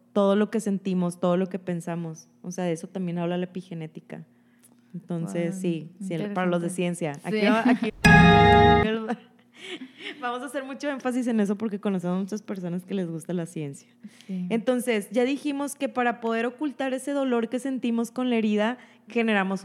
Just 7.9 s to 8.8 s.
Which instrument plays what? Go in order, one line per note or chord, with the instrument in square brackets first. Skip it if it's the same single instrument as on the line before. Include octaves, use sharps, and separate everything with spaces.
[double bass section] D#2 G#2 D#3 [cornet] G#4 [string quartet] F5 A#6 [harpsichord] G#5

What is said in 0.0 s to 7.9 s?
todo lo que sentimos, todo lo que pensamos. O sea, de eso también habla la epigenética. Entonces, Guau, sí, sí, para los de ciencia. Aquí, Sí. aquí